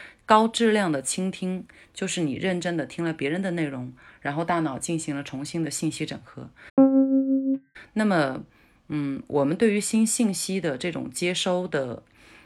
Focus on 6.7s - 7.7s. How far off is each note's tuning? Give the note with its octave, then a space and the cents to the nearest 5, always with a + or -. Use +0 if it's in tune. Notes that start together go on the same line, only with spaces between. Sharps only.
C4 +45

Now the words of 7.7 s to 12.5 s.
那么。嗯，我们对于新信息的这种接收的，